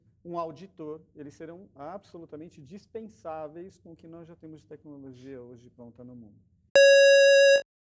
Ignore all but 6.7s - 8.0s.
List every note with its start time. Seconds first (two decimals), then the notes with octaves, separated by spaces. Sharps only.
6.76 C#5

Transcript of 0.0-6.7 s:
um auditor, eles serão absolutamente dispensáveis com o que nós já temos de tecnologia hoje pronta no mundo.